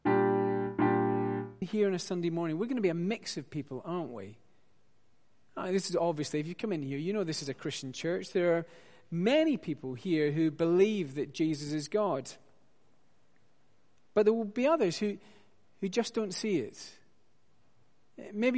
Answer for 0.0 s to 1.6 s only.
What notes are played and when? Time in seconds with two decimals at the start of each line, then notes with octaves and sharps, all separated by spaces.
0.05 A#2 G3 D4 G4
0.79 A#2 G3 D4 G4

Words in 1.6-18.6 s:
here on a Sunday morning, we're going to be a mix of people, aren't we? Uh, this is obviously, if you come in here, you know this is a Christian church. There are many people here who believe that Jesus is God. But there will be others who, who just don't see it. Maybe